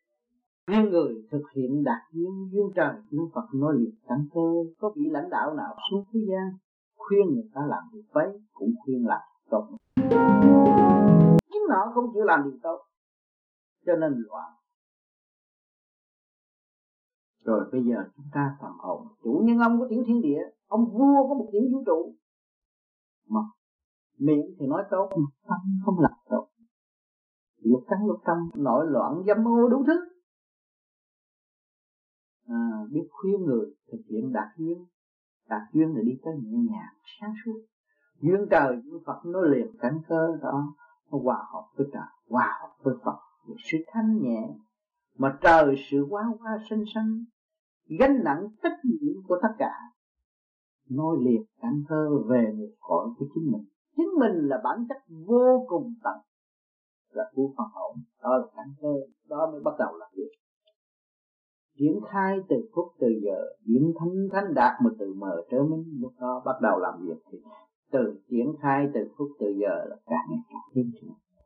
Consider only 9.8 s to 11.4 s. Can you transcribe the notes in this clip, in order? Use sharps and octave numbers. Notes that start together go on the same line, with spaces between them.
C4
A#4
G#3
C#4
G#4
F#4
G#3
E3
E3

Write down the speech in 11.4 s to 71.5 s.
Chính họ không chịu làm điều tốt cho nên loạn. Rồi bây giờ chúng ta phần hồn chủ nhân ông có tiểu thiên địa ông vua có một tiểu vũ trụ. Mà miệng thì nói tốt mà tâm không làm tốt. Lục căn lục tâm nội loạn dâm ô đủ thứ. À, biết khuyên người thực hiện đạt duyên. Đạt duyên là đi tới nhẹ nhàng sáng suốt. Duyên trời duyên Phật nó liền cảnh cơ đó nó hòa hợp với trời hòa hợp với Phật sự thanh nhẹ mà trời sự quá quá sinh sinh gánh nặng trách nhiệm của tất cả. Nói liệt cảnh thơ về một cõi của chính mình. Chính mình là bản chất vô cùng tận. Là của phần hậu. Đó là cảnh thơ. Đó mới bắt đầu làm việc. Triển khai từ phút từ giờ, điểm thánh thánh đạt mà từ mờ trở minh lúc đó bắt đầu làm việc thì từ triển khai từ phút từ giờ là càng ngày càng tiến triển